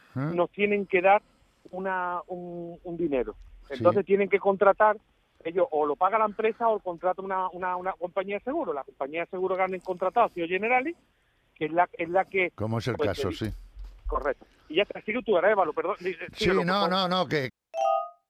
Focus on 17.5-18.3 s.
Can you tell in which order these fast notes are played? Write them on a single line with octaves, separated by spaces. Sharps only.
E5 G5 F5 D#6